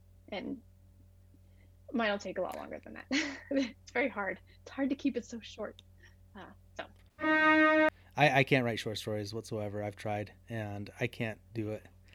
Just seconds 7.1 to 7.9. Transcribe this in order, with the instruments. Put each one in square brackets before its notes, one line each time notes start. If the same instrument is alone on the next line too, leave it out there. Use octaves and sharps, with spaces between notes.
[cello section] D#4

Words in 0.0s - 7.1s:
And mine will take a lot longer than that. It's very hard. It's hard to keep it so short. Uh, so.